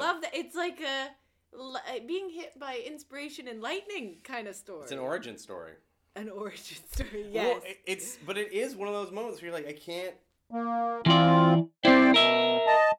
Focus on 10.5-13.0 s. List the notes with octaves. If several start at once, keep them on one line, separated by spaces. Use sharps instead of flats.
A#3
E3 C4 F4 D5
C4 E4 C5 D5 G5
B2 A#4 E5
D#5 A5